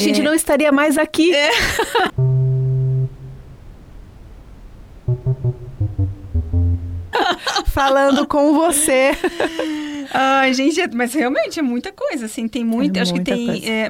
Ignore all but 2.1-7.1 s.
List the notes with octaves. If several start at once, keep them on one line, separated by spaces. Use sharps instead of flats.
C3
B2
C3
B2
G#2
G2
E2
F2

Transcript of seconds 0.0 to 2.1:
gente não estaria mais aqui é.